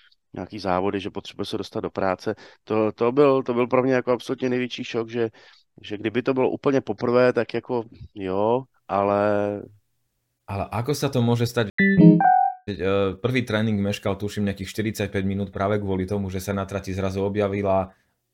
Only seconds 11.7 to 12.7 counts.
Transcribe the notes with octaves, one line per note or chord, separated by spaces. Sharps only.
G3 A6 B6
E3 F3 G#3 D#4
F#5 G5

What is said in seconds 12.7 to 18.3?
Eh, prvý trénink meškal, tuším, nejakých 45 minút práve kvôli tomu, že sa na trati zrazu objavila